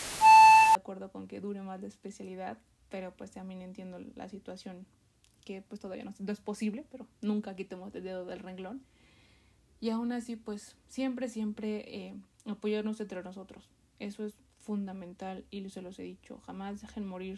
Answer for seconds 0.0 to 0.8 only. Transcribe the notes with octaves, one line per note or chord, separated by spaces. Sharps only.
A5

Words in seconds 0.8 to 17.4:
acuerdo con que dure más de especialidad, pero pues también entiendo la situación que pues todavía no, es posible, pero nunca quitemos el dedo del renglón. Y aún así, pues siempre, siempre eh, apoyarnos entre nosotros. Eso es fundamental y se los he dicho. Jamás dejen morir